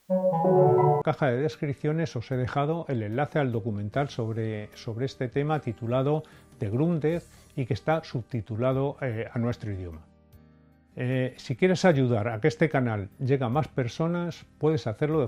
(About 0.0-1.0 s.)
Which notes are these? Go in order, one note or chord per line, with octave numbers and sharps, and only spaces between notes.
F#3
E3
F#3 F#4
D3
A4
B2
D3 B5